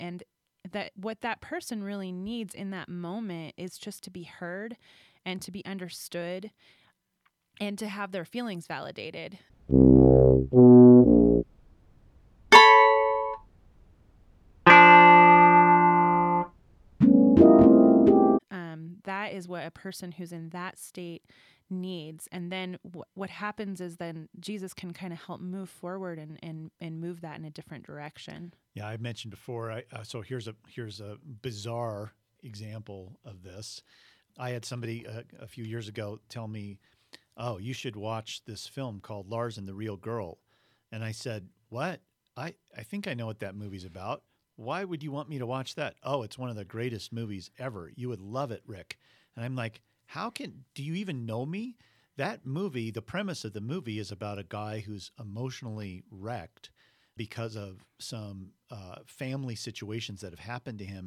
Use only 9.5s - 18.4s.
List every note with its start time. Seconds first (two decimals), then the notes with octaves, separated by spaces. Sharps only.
9.71 C2
10.54 B2
11.03 A#1
12.52 A4 C#5 B5
14.67 F3 D4
17.01 G3 A3 B3 C#4 D4
17.37 E4 F4 G4 A#4 D#5
17.59 A3 C4 E4
18.07 G4 G#4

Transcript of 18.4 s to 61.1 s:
Um, that is what a person who's in that state needs. And then w- what happens is then Jesus can kind of help move forward and, and, and move that in a different direction. Yeah, I mentioned before. I, uh, so here's a here's a bizarre example of this. I had somebody uh, a few years ago tell me, "Oh, you should watch this film called Lars and the Real Girl," and I said, "What? I I think I know what that movie's about." Why would you want me to watch that? Oh, it's one of the greatest movies ever. You would love it, Rick. And I'm like, how can, do you even know me? That movie, the premise of the movie is about a guy who's emotionally wrecked because of some uh, family situations that have happened to him.